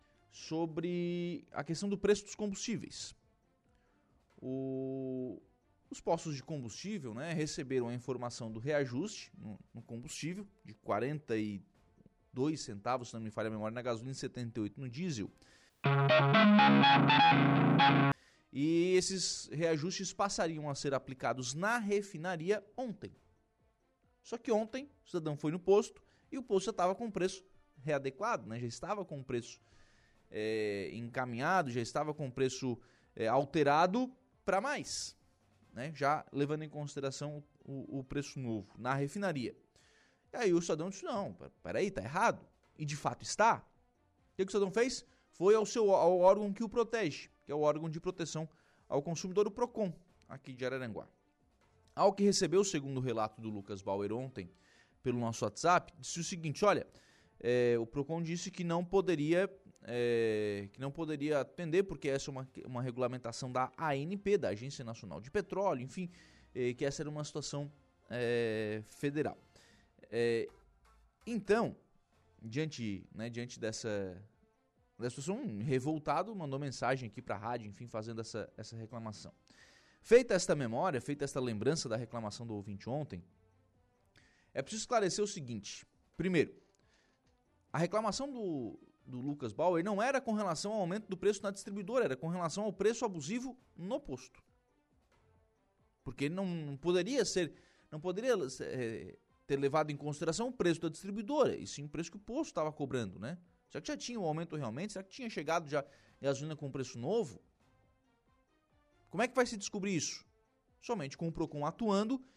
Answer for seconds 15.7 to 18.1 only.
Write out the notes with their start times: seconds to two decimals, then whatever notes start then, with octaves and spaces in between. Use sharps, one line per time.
15.85 C#3
16.09 C#3 D#5
16.34 G#3 E5
16.58 C#3 G#5
16.83 E2 G#5
17.08 E2 A5
17.19 G#5
17.31 C#3
17.56 E2
17.80 C#3 G#5